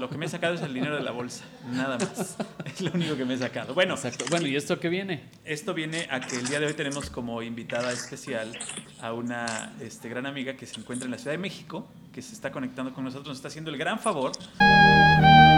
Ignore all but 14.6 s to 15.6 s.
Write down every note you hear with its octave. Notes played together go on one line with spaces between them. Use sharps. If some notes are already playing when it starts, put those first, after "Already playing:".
Already playing: D#2 D#3 G3 G#5
D#2 D#3 A#3 D#4 G5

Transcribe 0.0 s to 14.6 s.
Lo que me he sacado es el dinero de la bolsa, nada más. Es lo único que me he sacado. Bueno, Exacto. Bueno, ¿y esto qué viene? esto viene a que el día de hoy tenemos como invitada especial a una este, gran amiga que se encuentra en la Ciudad de México, que se está conectando con nosotros, nos está haciendo el gran favor